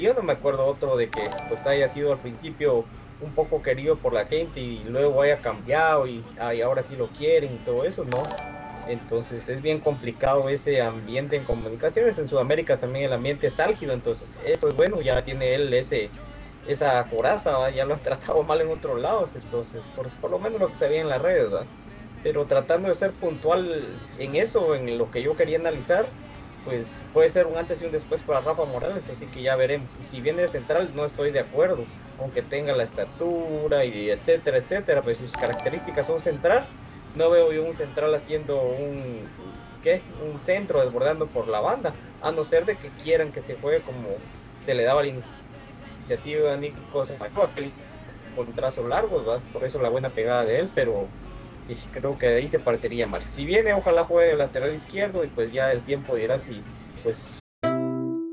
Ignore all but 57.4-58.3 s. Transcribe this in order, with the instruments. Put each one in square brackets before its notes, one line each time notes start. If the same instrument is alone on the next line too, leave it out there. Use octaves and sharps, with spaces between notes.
[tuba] C3 [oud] E4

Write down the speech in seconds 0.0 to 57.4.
yo no me acuerdo otro de que pues haya sido al principio un poco querido por la gente y luego haya cambiado y, ahora sí lo quieren y todo eso, ¿no? Entonces es bien complicado ese ambiente en comunicaciones. En Sudamérica también el ambiente es álgido, entonces eso es bueno, ya tiene él ese esa coraza, ya lo han tratado mal en otros lados, entonces por, lo menos lo que se veía en las redes. pero tratando de ser puntual en eso, en lo que yo quería analizar, pues puede ser un antes y un después para Rafa Morales, así que ya veremos. Y si viene de central, no estoy de acuerdo, aunque tenga la estatura y etcétera, etcétera, pues sus características son central. No veo yo un central haciendo un, ¿qué? un centro desbordando por la banda, a no ser de que quieran que se juegue como se le daba la iniciativa Nico con un trazo largo, por eso la buena pegada de él, pero creo que de ahí se partiría mal. Si viene, ojalá juegue el lateral izquierdo y pues ya el tiempo dirá si pues